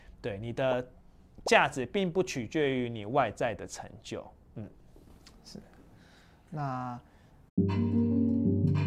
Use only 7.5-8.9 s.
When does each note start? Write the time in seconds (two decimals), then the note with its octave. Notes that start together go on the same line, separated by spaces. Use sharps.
7.58 G2
7.75 A#3
7.93 A#3
8.11 C#4
8.28 C#4
8.45 G2
8.63 D3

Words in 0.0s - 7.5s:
对，你的价值并不取决于你外在的成就。嗯，是。那